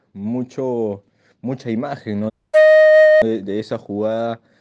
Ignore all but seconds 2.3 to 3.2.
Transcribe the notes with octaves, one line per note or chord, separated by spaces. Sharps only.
D#5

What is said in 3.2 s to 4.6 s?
de, esa jugada